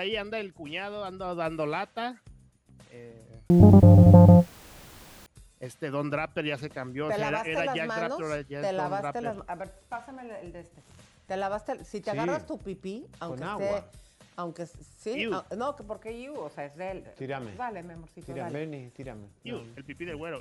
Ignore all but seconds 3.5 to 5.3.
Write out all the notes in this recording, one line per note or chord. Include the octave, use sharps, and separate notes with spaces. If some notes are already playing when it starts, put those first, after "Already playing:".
Already playing: F3
G2 G#3
G3
G2 F3
F3
G2
F3
F3